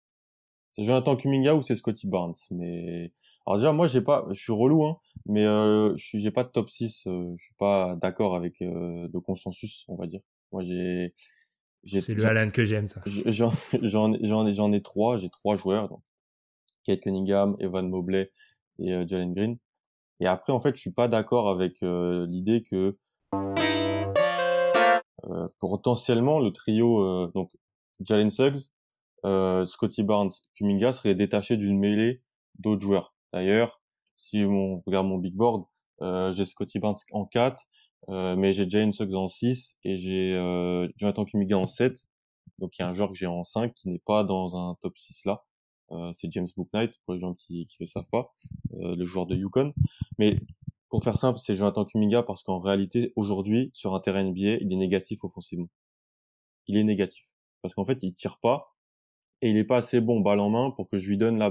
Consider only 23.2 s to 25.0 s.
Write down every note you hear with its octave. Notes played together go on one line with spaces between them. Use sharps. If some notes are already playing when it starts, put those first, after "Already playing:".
G2
D#4 E4
F3 C#5 D5
C5
A3 A#3 F4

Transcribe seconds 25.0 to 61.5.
euh, potentiellement le trio, euh, donc Jalen Suggs, euh, Scotty Barnes, Kuminga serait détaché d'une mêlée d'autres joueurs. D'ailleurs, si on regarde mon big board, j'ai Scotty Barnes en 4, mais j'ai Jalen Suggs en 6 et j'ai Jonathan Kuminga en 7 donc il y a un joueur que j'ai en 5 qui n'est pas dans un top 6 là. Euh, c'est James Booknight pour les gens qui qui le savent pas, euh, le joueur de Yukon. Mais pour faire simple, c'est Jonathan Kuminga parce qu'en réalité aujourd'hui sur un terrain NBA, il est négatif offensivement. Il est négatif parce qu'en fait il tire pas et il est pas assez bon balle en main pour que je lui donne la